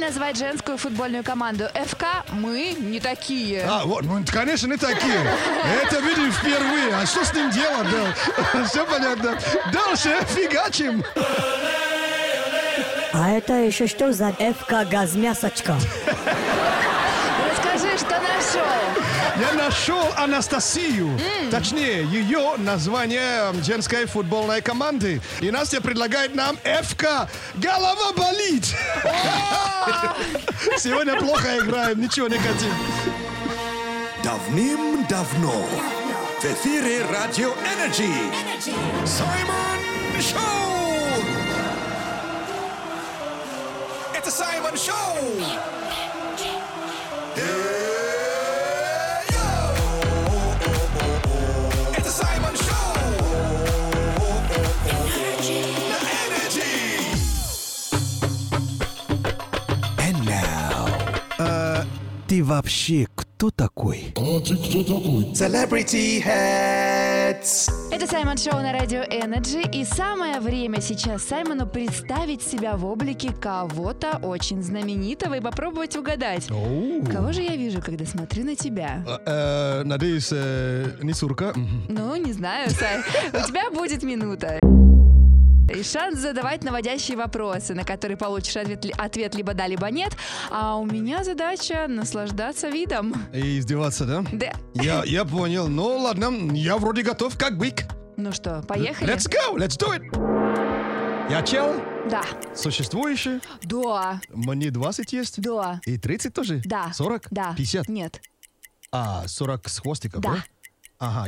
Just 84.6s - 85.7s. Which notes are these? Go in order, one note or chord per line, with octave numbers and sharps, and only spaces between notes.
C2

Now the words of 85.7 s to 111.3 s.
и шанс задавать наводящие вопросы, на которые получишь ответ, ответ либо да, либо нет. А у меня задача наслаждаться видом. И издеваться, да? Да. Я, я понял. Ну ладно, я вроде готов, как бык. Ну что, поехали? Let's go, let's do it. Я чел, Да. существующий. Да. Мне 20 есть. Да. И 30 тоже? Да. 40? Да. 50? Нет. А, 40 с хвостиком, Да. да? Ага,